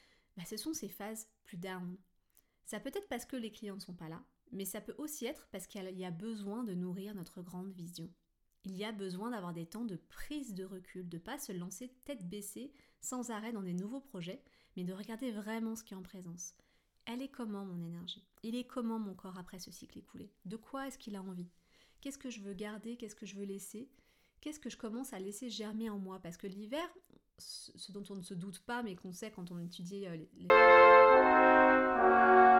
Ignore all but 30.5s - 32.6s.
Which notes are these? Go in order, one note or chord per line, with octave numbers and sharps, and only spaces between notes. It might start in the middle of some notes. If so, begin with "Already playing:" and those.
Already playing: A#3 F4 A4 C5
C4 D#4 F#4
A#3 C#4 F#4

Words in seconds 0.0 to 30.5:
Bah, Ce sont ces phases plus down. Ça peut être parce que les clients ne sont pas là, mais ça peut aussi être parce qu'il y a besoin de nourrir notre grande vision. Il y a besoin d'avoir des temps de prise de recul, de pas se lancer tête baissée sans arrêt dans des nouveaux projets, mais de regarder vraiment ce qui est en présence. Elle est comment mon énergie? Il est comment mon corps après ce cycle écoulé? De quoi est-ce qu'il a envie? Qu'est-ce que je veux garder? Qu'est-ce que je veux laisser? Qu'est-ce que je commence à laisser germer en moi? Parce que l'hiver, ce dont on ne se doute pas, mais qu'on sait quand on étudie euh, les